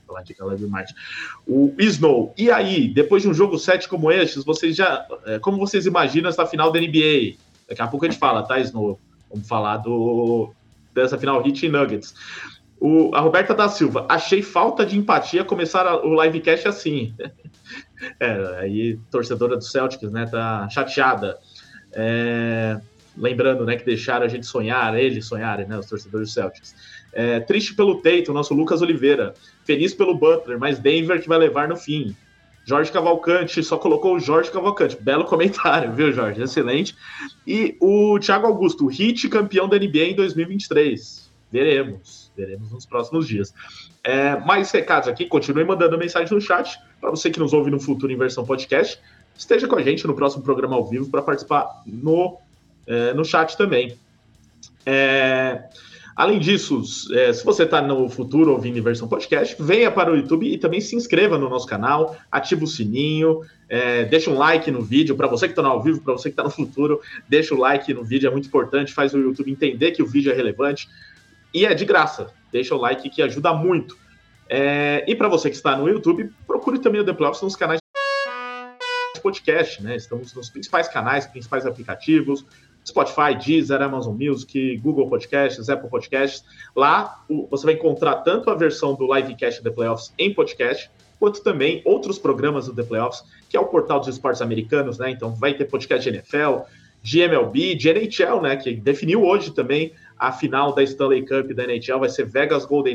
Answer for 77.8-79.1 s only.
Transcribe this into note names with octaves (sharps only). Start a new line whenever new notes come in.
C#5
B3
B4